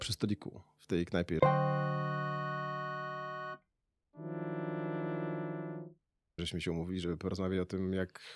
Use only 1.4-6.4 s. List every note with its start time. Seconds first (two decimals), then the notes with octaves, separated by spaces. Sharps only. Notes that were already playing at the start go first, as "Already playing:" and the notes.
1.42 D3 F#3 F#4 C5 D#5 G5 F#6
4.15 D#3 F3 F#3 D4 E4